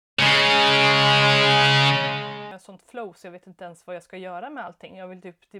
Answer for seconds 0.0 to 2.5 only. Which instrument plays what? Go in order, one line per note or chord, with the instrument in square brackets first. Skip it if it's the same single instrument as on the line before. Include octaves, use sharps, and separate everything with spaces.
[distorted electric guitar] C#3 [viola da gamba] G#3